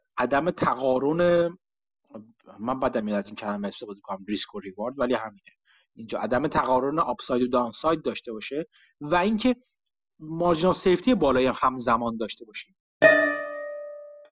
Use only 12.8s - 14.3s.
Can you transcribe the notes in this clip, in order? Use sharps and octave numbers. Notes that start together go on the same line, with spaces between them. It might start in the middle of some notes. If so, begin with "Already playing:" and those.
D5 D#5